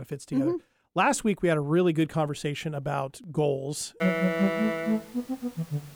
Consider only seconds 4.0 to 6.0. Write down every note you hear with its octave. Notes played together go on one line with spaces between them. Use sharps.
E3 F#3
F#3
G3
A3
A3
B3
C4
B3
E3
D3